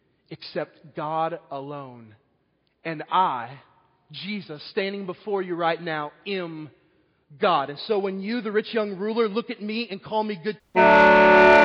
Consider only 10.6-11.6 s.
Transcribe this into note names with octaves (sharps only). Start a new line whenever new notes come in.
F#3 A3 D4